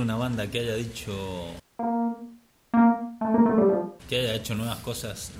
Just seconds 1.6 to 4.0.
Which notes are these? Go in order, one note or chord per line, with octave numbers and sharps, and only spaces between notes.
A#3
A#3
A3
A#3
A3
G3
F3